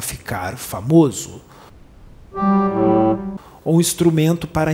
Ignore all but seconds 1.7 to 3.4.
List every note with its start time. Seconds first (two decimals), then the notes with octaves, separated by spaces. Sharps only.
2.34 F#3 G3 G4
2.68 A2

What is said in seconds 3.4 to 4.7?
ou instrumento para